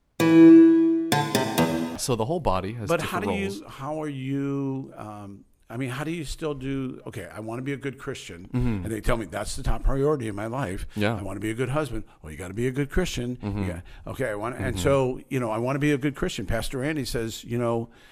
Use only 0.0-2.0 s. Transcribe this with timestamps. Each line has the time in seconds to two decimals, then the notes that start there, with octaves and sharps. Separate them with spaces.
0.20 E3
1.12 D3
1.35 C3
1.58 E2